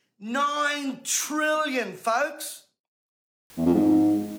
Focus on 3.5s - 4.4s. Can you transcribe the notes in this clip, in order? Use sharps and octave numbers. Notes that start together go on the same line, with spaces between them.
E2
F2
G#2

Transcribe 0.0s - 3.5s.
Nine trillion, folks.